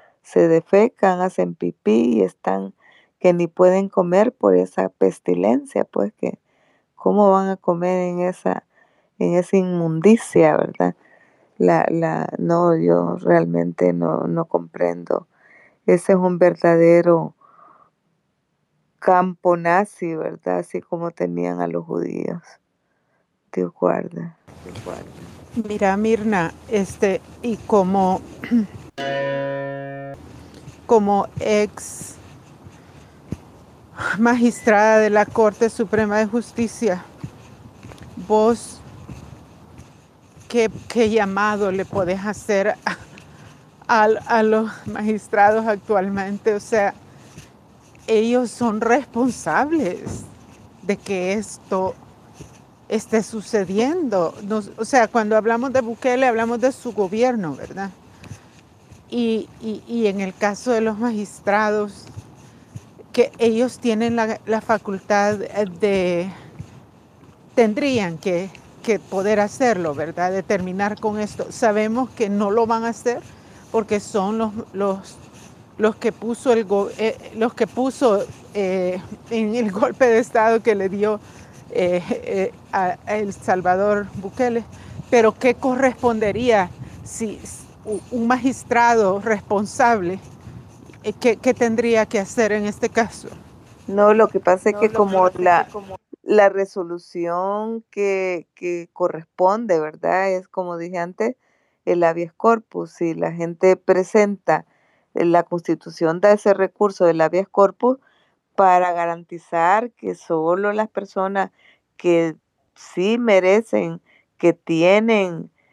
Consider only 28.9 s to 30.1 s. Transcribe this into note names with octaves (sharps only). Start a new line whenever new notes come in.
C#3 B4